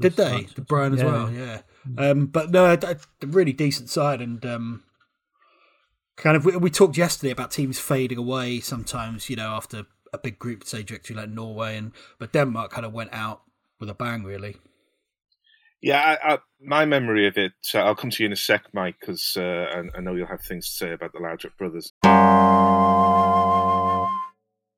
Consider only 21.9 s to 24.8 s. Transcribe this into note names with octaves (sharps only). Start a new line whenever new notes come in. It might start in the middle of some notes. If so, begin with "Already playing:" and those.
F#2 G3 F5 C6